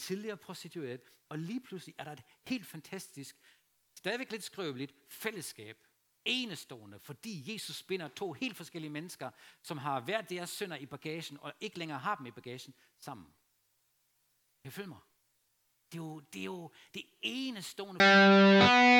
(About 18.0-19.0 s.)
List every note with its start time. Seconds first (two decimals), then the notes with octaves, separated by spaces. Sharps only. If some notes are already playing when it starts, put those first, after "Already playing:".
Already playing: G3
18.61 B3